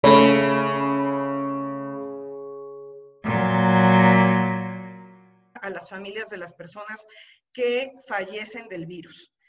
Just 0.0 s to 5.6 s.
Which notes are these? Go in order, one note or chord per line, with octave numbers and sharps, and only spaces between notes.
C#3 A3 C#5 B5
A#2 F#3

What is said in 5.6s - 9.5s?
a las familias de las personas que fallecen del virus.